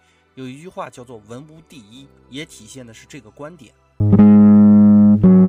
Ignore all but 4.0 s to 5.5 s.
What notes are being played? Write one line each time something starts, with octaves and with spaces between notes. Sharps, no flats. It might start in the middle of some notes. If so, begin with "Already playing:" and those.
Already playing: G#2
G3
G#3
F#3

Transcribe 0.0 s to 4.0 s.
有一句话叫做“文无第一”，也体现的是这个观点。